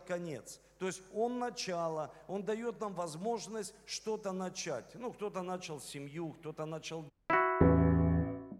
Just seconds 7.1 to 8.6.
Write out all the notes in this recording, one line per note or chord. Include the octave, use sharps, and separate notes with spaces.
E4 F#4
A1 E2 E3